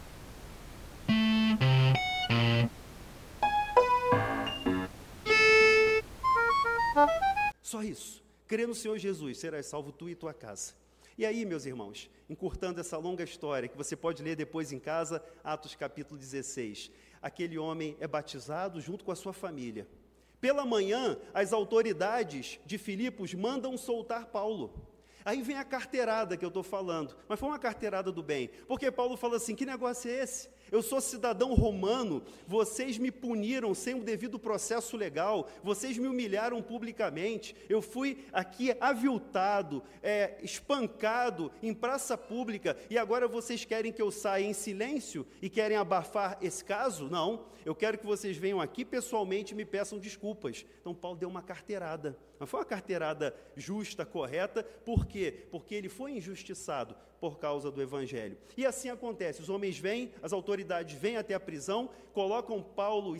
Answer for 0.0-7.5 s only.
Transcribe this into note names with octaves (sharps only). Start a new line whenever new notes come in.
A3
C3
F#5
A#2
G#5
B4
A1
F7
F#2
A4
C6
A#4
C#6
A#4
A#5
D4
E5
G5
G#5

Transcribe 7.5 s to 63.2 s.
Só isso. Crê no Senhor Jesus, serás salvo tu e tua casa. E aí, meus irmãos, encurtando essa longa história, que você pode ler depois em casa, Atos capítulo 16. Aquele homem é batizado junto com a sua família. Pela manhã, as autoridades de Filipos mandam soltar Paulo. Aí vem a carteirada que eu estou falando, mas foi uma carteirada do bem, porque Paulo fala assim: que negócio é esse? Eu sou cidadão romano, vocês me puniram sem o devido processo legal, vocês me humilharam publicamente, eu fui aqui aviltado, é, espancado em praça pública, e agora vocês querem que eu saia em silêncio e querem abafar esse caso? Não, eu quero que vocês venham aqui pessoalmente e me peçam desculpas. Então, Paulo deu uma carteirada, não foi uma carteirada justa, correta, por quê? Porque ele foi injustiçado por causa do Evangelho. E assim acontece: os homens vêm, as autoridades vêm até a prisão, colocam Paulo e